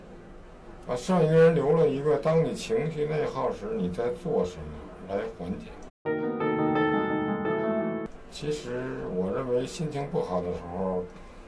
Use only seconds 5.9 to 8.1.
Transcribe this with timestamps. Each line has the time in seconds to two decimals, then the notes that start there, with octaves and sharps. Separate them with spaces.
6.05 D#3 A#4
6.23 B3
6.40 D#3 A4
6.58 D#3
6.75 D#3 A4
6.94 G#3
7.10 D#3
7.28 G#3
7.45 E3 A4
7.64 A3
7.81 E3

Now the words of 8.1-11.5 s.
其实，我认为心情不好的时候，